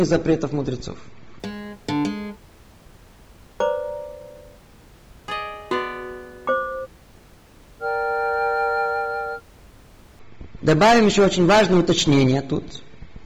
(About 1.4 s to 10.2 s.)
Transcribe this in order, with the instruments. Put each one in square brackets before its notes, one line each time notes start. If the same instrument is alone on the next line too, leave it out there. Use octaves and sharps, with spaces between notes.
[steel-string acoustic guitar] G#3
D3
G#3
[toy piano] B4 C5 D5 A#5 D6
[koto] G#4 D5 D#5
[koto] B3 D5 [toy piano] F#4
[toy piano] C5 D6
[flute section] A#4 D5 G5 F6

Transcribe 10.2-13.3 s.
Добавим еще очень важное уточнение тут.